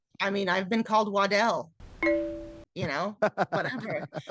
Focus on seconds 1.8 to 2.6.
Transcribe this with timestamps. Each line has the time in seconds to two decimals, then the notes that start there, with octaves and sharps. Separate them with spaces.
2.03 E4 D5